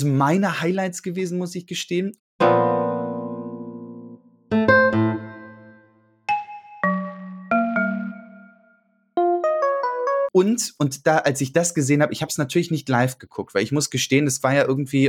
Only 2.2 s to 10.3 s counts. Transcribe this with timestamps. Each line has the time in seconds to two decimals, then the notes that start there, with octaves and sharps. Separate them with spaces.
2.40 A#2 F3 B3 C4
4.51 A3
4.68 C5
4.93 A2
6.29 G#5
6.83 F#3
7.51 A#3
7.76 G3
9.17 F4
9.44 D#5
9.62 C#5
9.83 B4
10.07 C#5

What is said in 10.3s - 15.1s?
Und, und da, als ich das gesehen habe, ich habe es natürlich nicht live geguckt, weil ich muss gestehen, es war ja irgendwie